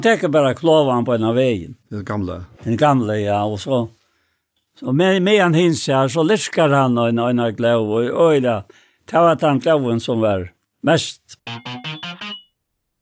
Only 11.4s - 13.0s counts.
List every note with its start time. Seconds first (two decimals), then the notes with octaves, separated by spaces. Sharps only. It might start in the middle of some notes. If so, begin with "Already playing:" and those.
11.47 A#2
11.66 B2
11.85 D#3
12.03 F3
12.22 G#3